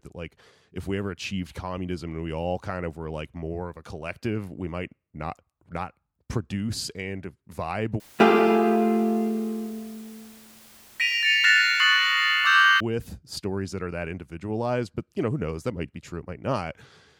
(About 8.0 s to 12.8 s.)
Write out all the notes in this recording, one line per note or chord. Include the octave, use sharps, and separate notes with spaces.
A3 F4 G4 G#4
A#6 B6 D7 D#7 F7
A6 C#7 F7
F6 F#6 A6 A#6 C7 E7
C#6 D#6 F#6 A6 C7 F#7
C#6 D6 E6 G6 E7